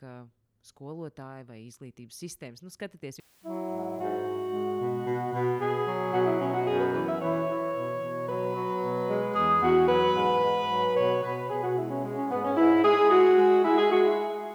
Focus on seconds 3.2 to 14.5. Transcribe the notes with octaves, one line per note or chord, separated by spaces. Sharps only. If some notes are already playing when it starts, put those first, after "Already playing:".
F#3 E4
G#2
G#2 F#4
G#2
G#3
B2
B2
B2
B2 G#4
F#3
B2 F#4
E4
B2 C#4
F#4
F#2 G#4
B4
E3 B4
E5
E3 C#5
E3
B2
B2
F#3 B4
F#3
B2
G#3
E2 G#4
E2 F#4
F#3 B4
G#2
G#2
F#3
B2 C#5
B2 B4
B2 G#4
F#4
G#3 E4
C#4
G#3
C#4
G#2 B3
C#4
G#2 E4
G#3 G#4
G#3 F#4
G#3
G#3 E4
G#4
G#3 F#4
E4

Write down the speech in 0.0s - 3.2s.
ka skolotāji vai izglītības sistēmas, nu, skatieties